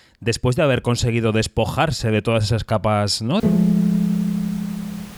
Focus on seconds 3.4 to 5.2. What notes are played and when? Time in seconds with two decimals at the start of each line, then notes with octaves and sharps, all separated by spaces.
3.43 F3 G#3 A3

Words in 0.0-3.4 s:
después de haber conseguido despojarse de todas esas capas ¿no?